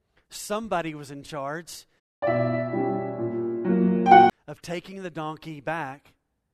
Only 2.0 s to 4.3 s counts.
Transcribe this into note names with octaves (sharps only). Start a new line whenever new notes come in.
D5
B2 E4 E5
G3 C#4
A#2
F#3 A#3
G5
A#2 F#4 F#5